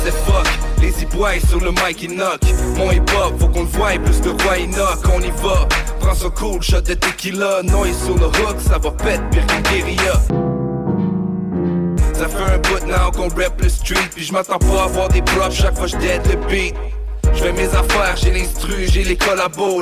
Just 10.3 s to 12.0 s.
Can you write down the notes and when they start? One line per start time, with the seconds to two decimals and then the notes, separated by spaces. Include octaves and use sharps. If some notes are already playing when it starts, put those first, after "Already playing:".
Already playing: C#2 C3 E3 G3 F4
10.86 G#2 D#3 F#3
11.52 F2 D3 F3